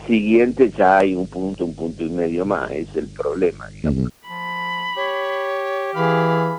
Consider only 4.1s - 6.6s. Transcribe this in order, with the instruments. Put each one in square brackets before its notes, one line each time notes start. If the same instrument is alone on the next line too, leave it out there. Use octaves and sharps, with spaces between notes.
[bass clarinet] F3 [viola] B5
[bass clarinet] G4 [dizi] C#5
[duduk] E3 [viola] G#4 F5 [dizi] B5